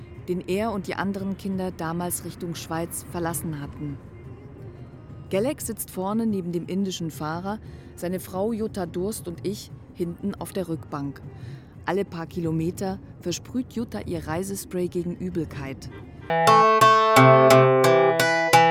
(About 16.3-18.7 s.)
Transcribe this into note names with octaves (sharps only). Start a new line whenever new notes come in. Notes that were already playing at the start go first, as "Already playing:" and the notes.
Already playing: E3
A3
A3
C3
C3
E3
B4
E3